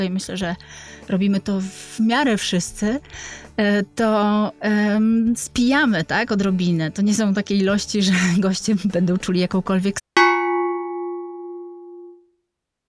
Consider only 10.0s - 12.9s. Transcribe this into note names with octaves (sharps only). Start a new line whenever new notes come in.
F4 F#4 G#5 C#6 B6 C#7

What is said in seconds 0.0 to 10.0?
i myślę, że robimy to w miarę wszyscy, e, to em, spijamy, tak, odrobinę. To nie są takie ilości, że goście będą czuli jakąkolwiek